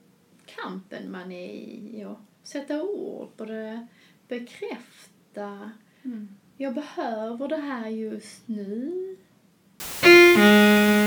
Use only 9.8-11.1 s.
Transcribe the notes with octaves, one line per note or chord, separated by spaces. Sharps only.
F4
G#3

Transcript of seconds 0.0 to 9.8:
kampen man är i och sätta ord på det, bekräfta. Mm. Jag behöver det här just nu.